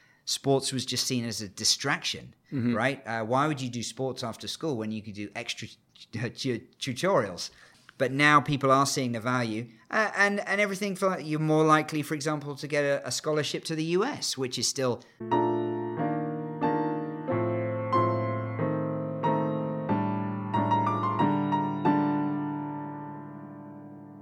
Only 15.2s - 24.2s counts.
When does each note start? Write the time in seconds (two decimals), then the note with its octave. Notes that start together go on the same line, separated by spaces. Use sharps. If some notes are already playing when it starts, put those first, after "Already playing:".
Already playing: A#2 A3
15.31 A#2 A3 D4 A#5
15.97 D#3 A#3 D4
16.61 D#3 A#3 D4 A5
17.28 A2 F3 C4
17.93 A2 F3 C4 C6
18.59 D#3 A3 C4
19.23 D#3 A3 C4 A#5
19.89 A2 G3 D4 A5
20.54 A2 G3 D4 A#5
20.71 A#5
20.87 D6
21.03 C6
21.19 D3 G3 D4 A#5
21.52 A#5
21.85 D3 G3 D4 A5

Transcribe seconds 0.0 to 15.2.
Sports was just seen as a distraction, mm-hmm. right? Uh, why would you do sports after school when you could do extra tutorials? But now people are seeing the value, uh, and and everything for you're more likely, for example, to get a, a, scholarship to the US, which is still